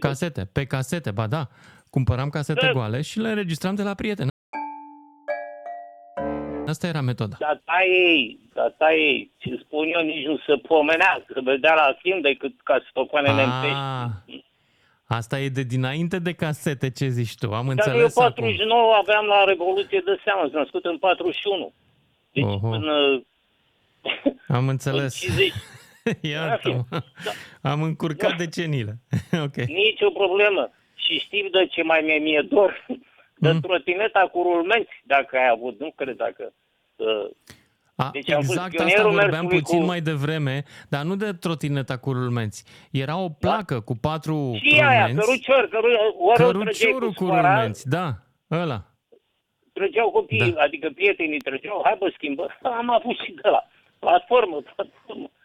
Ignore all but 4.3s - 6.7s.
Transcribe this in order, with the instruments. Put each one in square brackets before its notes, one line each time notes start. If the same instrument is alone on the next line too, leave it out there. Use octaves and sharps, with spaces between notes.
[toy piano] D4 G#5 A5
D5 F5 G#5
F5
[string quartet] D2 [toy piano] C#5 F5 B5